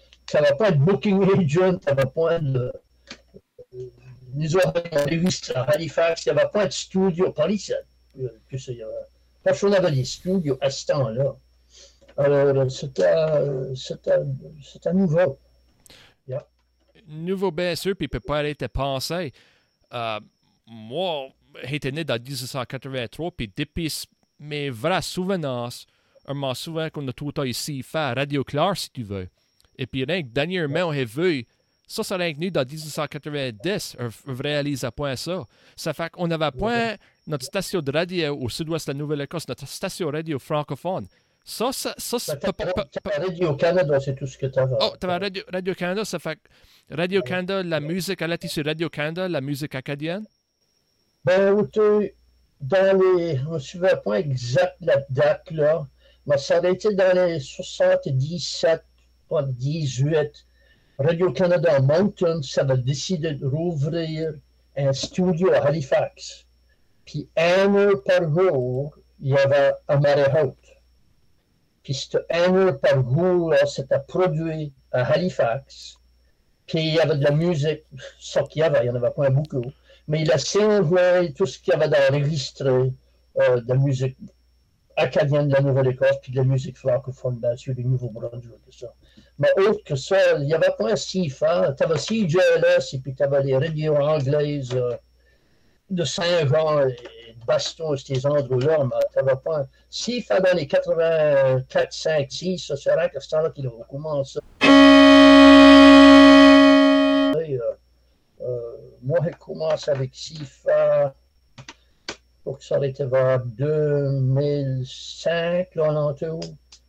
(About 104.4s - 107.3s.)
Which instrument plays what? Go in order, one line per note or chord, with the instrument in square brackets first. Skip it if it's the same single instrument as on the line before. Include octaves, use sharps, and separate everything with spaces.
[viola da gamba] C#4 D#5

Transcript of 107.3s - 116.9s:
Euh, euh, moi, j'ai commencé avec SIFA pour que ça aurait été vers 2005, là, en tout.